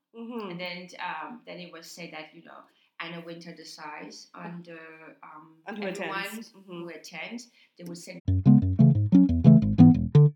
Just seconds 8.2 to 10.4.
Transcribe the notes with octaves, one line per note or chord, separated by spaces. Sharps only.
F#2
C#3 G#3 B3
F#2
C#3 E3 A3
G#2
F#3 C#4
E2
C#3 E3 A3
G#1
G#2 E3 B3
E1
D3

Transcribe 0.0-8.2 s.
Mm-hmm. and then um, then it was said that you know Anna Wintour decides on the um, and who everyone attends. Mhm. who attends. They would send